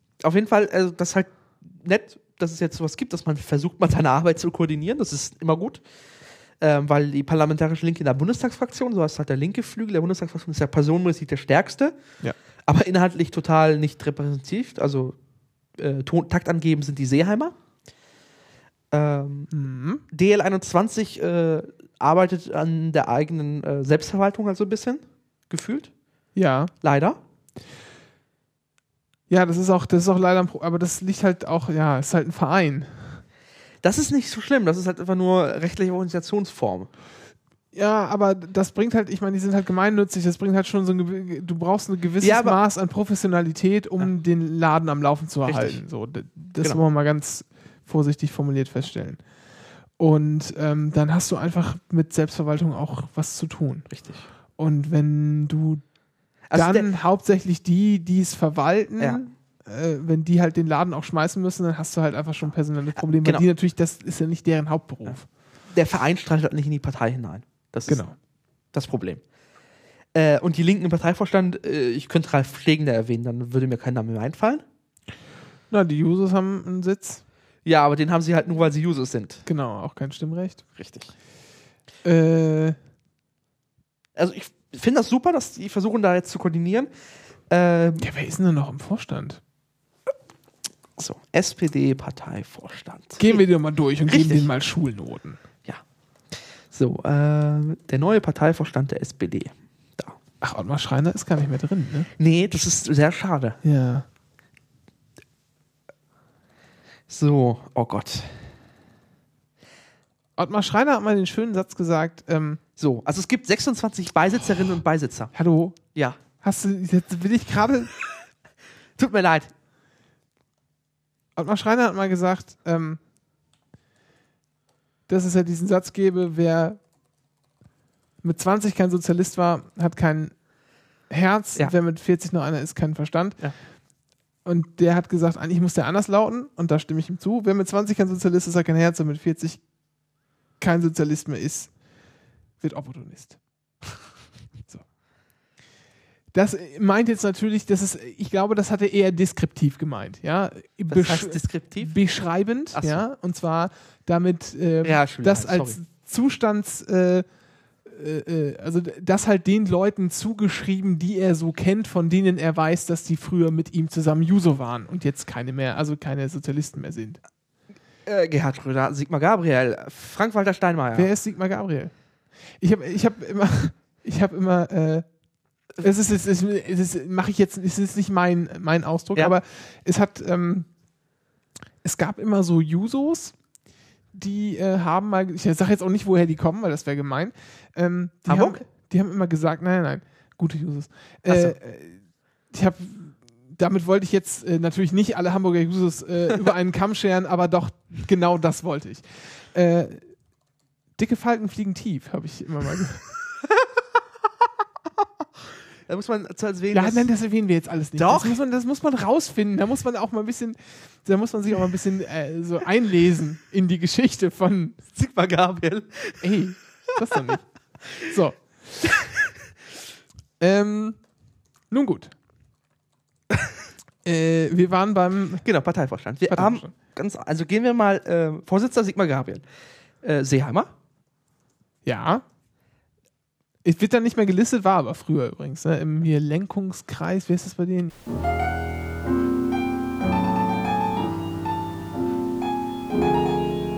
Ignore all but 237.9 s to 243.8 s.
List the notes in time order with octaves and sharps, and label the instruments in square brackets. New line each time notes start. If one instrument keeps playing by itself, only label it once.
[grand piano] E1 E2 B2
[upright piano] F5
F#5
[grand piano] A#2 G3 C4
[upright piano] G5
[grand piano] A1 A2 F#3 B3 [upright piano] G5
[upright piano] A5
A5
A5
G5
G#5
A5
[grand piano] G2 E3 G3 [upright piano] A#5
[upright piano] A5
[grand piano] A#2 G3 C4 F4
[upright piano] G#5
[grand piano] D2 C3 F3 G#3 [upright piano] G5
[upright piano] G#5
A#5
G#5